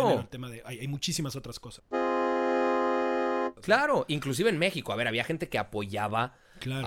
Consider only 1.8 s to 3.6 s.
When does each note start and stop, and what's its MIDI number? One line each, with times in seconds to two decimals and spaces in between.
1.93 3.47 60
1.93 3.47 65
1.93 3.47 68
1.93 3.47 75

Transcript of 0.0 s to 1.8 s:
género, el tema de... Hay, hay muchísimas otras cosas.